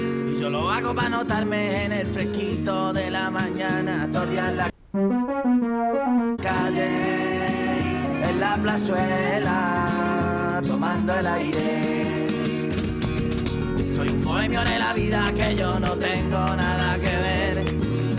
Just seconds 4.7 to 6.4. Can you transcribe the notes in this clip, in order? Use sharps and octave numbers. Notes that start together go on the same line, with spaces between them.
G3
B3
C#4
B3
A#3
C#4
B3
A#3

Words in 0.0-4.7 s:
Y yo lo hago para notarme en el fresquito de la mañana, todavía en la